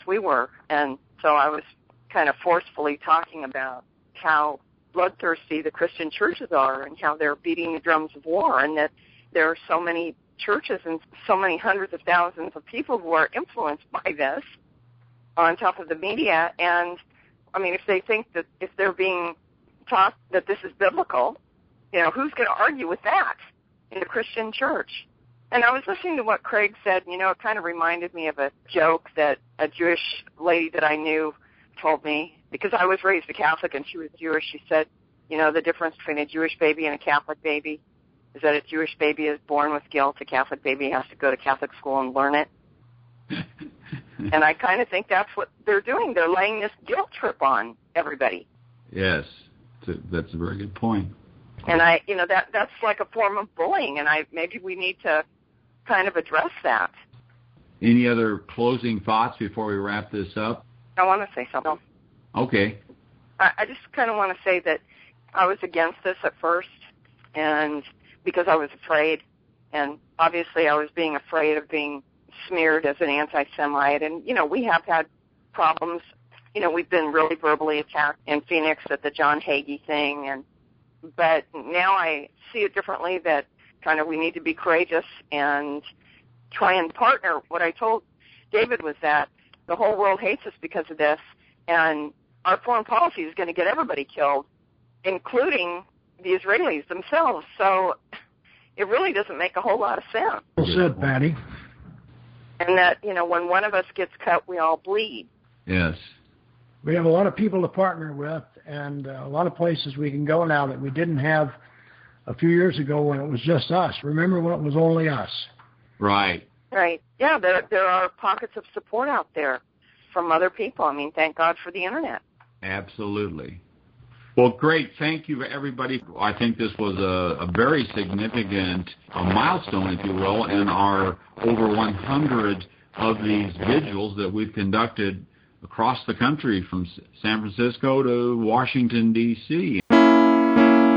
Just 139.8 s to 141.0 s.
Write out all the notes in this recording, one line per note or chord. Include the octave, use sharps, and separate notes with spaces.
A#3 C#4 E4
A#3 C#4 E4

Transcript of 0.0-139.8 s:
we were, and so I was kind of forcefully talking about how bloodthirsty the Christian churches are and how they're beating the drums of war, and that there are so many churches and so many hundreds of thousands of people who are influenced by this on top of the media and I mean, if they think that if they're being taught that this is biblical, you know, who's going to argue with that in the Christian church? And I was listening to what Craig said, you know, it kind of reminded me of a joke that a Jewish lady that I knew told me because I was raised a Catholic and she was Jewish. She said, you know, the difference between a Jewish baby and a Catholic baby is that a Jewish baby is born with guilt. A Catholic baby has to go to Catholic school and learn it. and I kind of think that's what they're doing. They're laying this guilt trip on everybody. Yes, that's a very good point. And I, you know, that that's like a form of bullying, and I maybe we need to kind of address that. Any other closing thoughts before we wrap this up? I want to say something. Okay. I, I just kind of want to say that I was against this at first, and because I was afraid, and obviously I was being afraid of being smeared as an anti-Semite, and you know we have had problems. You know we've been really verbally attacked in Phoenix at the John Hagee thing, and but now I see it differently. That kind of we need to be courageous and try and partner. What I told David was that the whole world hates us because of this, and our foreign policy is going to get everybody killed, including the Israelis themselves. So it really doesn't make a whole lot of sense. Well said, Patty and that you know when one of us gets cut, we all bleed. Yes. We have a lot of people to partner with, and uh, a lot of places we can go now that we didn't have a few years ago when it was just us. Remember when it was only us? Right. Right. Yeah, there there are pockets of support out there from other people. I mean, thank God for the internet. Absolutely. Well, great. Thank you, everybody. I think this was a, a very significant a milestone, if you will, in our over 100 of these vigils that we've conducted across the country from San Francisco to Washington D.C.